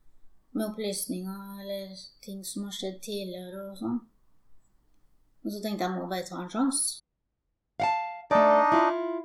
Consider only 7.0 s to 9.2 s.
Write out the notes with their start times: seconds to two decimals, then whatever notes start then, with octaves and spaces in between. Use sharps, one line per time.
7.80 F5 F#5 A5
8.31 A3 D4 D#4 D5 D#5
8.72 E4 F4